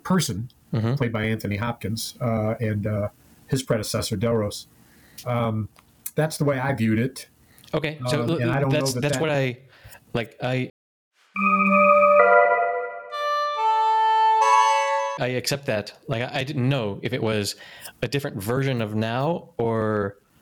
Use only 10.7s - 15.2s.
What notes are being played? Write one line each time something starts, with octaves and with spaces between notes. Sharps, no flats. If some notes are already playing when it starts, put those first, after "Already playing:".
G3 D6 D#6
D5
B4 F5 B5
D5
A4
C#5 A5 B5